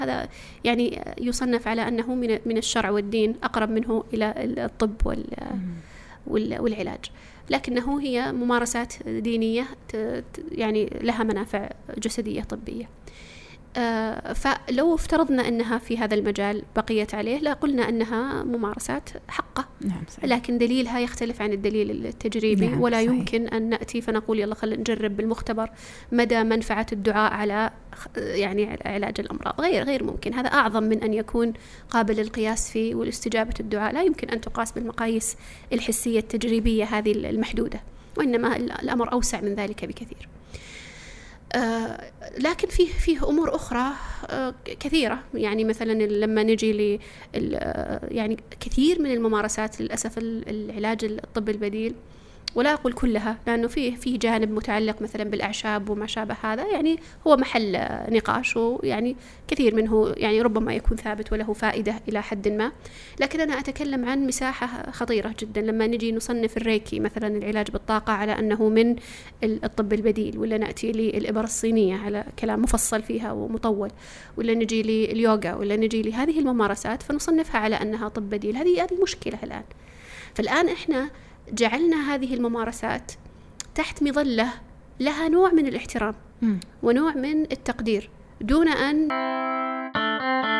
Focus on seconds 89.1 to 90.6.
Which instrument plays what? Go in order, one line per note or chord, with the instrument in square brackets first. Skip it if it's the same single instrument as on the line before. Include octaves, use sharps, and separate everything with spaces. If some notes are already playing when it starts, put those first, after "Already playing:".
Already playing: [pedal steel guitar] C4 E4
A3 D4
C4
A3 D4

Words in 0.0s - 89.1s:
هذا يعني يصنف على أنه من من الشرع والدين أقرب منه إلى الطب وال والعلاج. لكنه هي ممارسات دينية يعني لها منافع جسدية طبية. فلو افترضنا أنها في هذا المجال بقيت عليه لا قلنا أنها ممارسات حقة. نعم صحيح. لكن دليلها يختلف عن الدليل التجريبي نعم ولا صحيح. يمكن أن نأتي فنقول يلا خلينا نجرب بالمختبر مدى منفعة الدعاء على يعني علاج الأمراض. غير غير ممكن. هذا أعظم من أن يكون قابل للقياس فيه والاستجابة الدعاء. لا يمكن أن تقاس بالمقاييس الحسية التجريبية هذه المحدودة وإنما الأمر أوسع من ذلك بكثير. آه، لكن فيه فيه أمور أخرى آه، كثيرة. يعني مثلا لما نجي ل آه، يعني كثير من الممارسات للأسف العلاج الطبي البديل. ولا أقول كلها لأنه فيه فيه جانب متعلق مثلا بالأعشاب وما شابه هذا يعني هو محل نقاش ويعني كثير منه يعني ربما يكون ثابت وله فائدة إلى حد ما. لكن أنا أتكلم عن مساحة خطيرة جدا. لما نجي نصنف الريكي مثلا العلاج بالطاقة على أنه من الطب البديل ولا نأتي للإبر الصينية على كلام مفصل فيها ومطول ولا نجي لليوغا ولا نجي لهذه الممارسات فنصنفها على أنها طب بديل. هذه هذه مشكلة الآن. فالآن إحنا جعلنا هذه الممارسات تحت مظلة لها نوع من الاحترام ونوع من التقدير دون أن